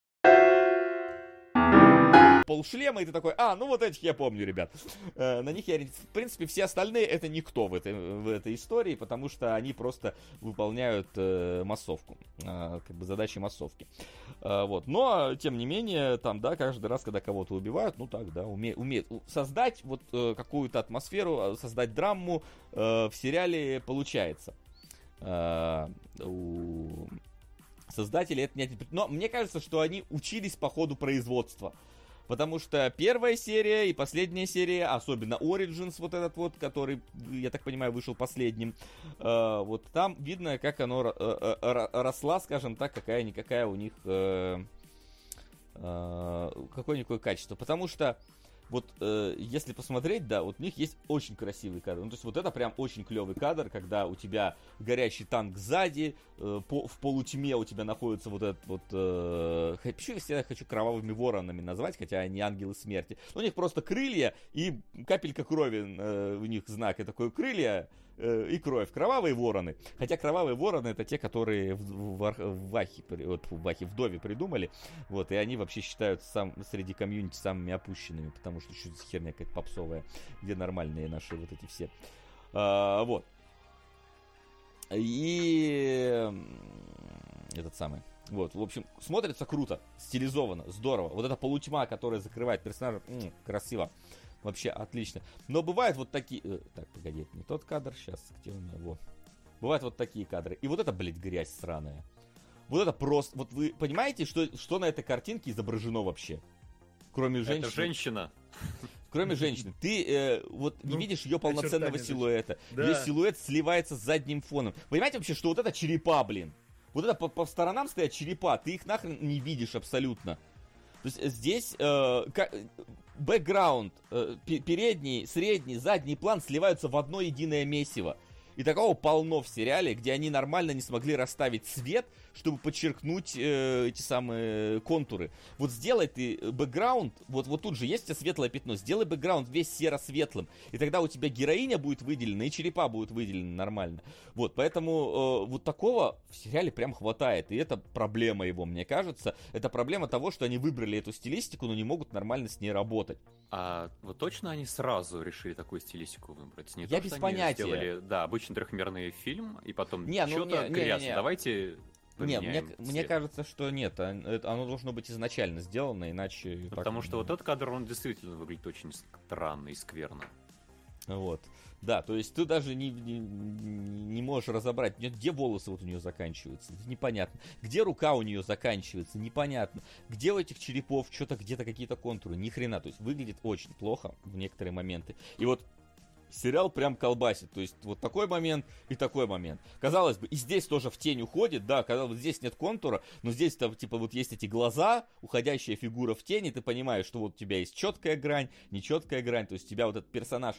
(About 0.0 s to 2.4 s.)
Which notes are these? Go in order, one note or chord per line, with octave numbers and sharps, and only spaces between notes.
F4 F#4 C5 E5
E2
C3 D#3 E3 G3
F#2 F4 G#5 F#6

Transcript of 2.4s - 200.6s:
пол шлема, и ты такой, а, ну вот этих я помню, ребят. Э, на них я, в принципе, все остальные это никто в этой, в этой истории, потому что они просто выполняют э, массовку, э, как бы задачи массовки. Э, вот. Но, тем не менее, там, да, каждый раз, когда кого-то убивают, ну так, да, умеют, умеют создать вот э, какую-то атмосферу, э, создать драму э, в сериале получается. У создателей это не... Но мне кажется, что они учились по ходу производства. Потому что первая серия и последняя серия, особенно Origins, вот этот вот, который, я так понимаю, вышел последним, э, вот там видно, как оно э, э, росла, скажем так, какая-никакая у них... Э, э, какое-никакое качество. Потому что вот э, если посмотреть, да, вот у них есть очень красивый кадр. Ну, то есть вот это прям очень клевый кадр, когда у тебя горящий танк сзади, э, по, в полутьме у тебя находится вот этот вот... Э, почему я всегда хочу кровавыми воронами назвать, хотя они ангелы смерти. У них просто крылья и капелька крови э, у них знак. И такое крылья э, и кровь. Кровавые вороны. Хотя кровавые вороны это те, которые в, в, в Вахе, вот, в Вахе, в Дове придумали. Вот, и они вообще считаются сам, среди комьюнити самыми опущенными, потому что что за херня какая-то попсовая, где нормальные наши вот эти все. А, вот. И этот самый. Вот, в общем, смотрится круто, стилизованно, здорово. Вот эта полутьма, которая закрывает персонажа, м-м, красиво. Вообще отлично. Но бывают вот такие... Э, так, погоди, не тот кадр, сейчас, где у меня, вот. Бывают вот такие кадры. И вот это, блядь, грязь сраная. Вот это просто... Вот вы понимаете, что, что на этой картинке изображено вообще? Кроме женщины. Это женщина. Кроме женщины. Ты э, вот не ну, видишь ее полноценного силуэта. Да. Ее силуэт сливается с задним фоном. Понимаете вообще, что вот это черепа, блин? Вот это по, по сторонам стоят черепа, ты их нахрен не видишь абсолютно. То есть здесь э, как, бэкграунд, э, передний, средний, задний план сливаются в одно единое месиво. И такого полно в сериале, где они нормально не смогли расставить цвет, чтобы подчеркнуть э, эти самые контуры. Вот сделай ты бэкграунд, вот, вот тут же есть у тебя светлое пятно, сделай бэкграунд весь серо-светлым, и тогда у тебя героиня будет выделена, и черепа будут выделены нормально. Вот, поэтому э, вот такого в сериале прям хватает, и это проблема его, мне кажется. Это проблема того, что они выбрали эту стилистику, но не могут нормально с ней работать. А вот точно они сразу решили такую стилистику выбрать? Не Я то, без понятия. Сделали, да, обычно трехмерный фильм, и потом не, ну, что-то не, не, не, не. Давайте нет, мне, мне кажется, что нет, а, оно должно быть изначально сделано, иначе... Потому так, что вот этот кадр, он действительно выглядит очень странно и скверно. Вот. Да, то есть ты даже не, не, не можешь разобрать, где волосы вот у нее заканчиваются, непонятно. Где рука у нее заканчивается, непонятно. Где у этих черепов что-то где-то какие-то контуры, ни хрена. То есть выглядит очень плохо в некоторые моменты. И вот сериал прям колбасит. То есть вот такой момент и такой момент. Казалось бы, и здесь тоже в тень уходит, да, когда вот здесь нет контура, но здесь там типа вот есть эти глаза, уходящая фигура в тени, ты понимаешь, что вот у тебя есть четкая грань, нечеткая грань, то есть у тебя вот этот персонаж,